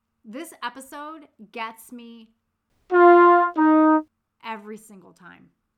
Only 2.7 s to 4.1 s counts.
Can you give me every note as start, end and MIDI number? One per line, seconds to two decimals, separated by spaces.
2.92 3.47 65
3.56 3.94 63